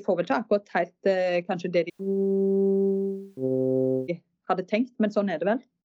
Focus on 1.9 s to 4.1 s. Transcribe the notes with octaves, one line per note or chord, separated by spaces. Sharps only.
G3
C3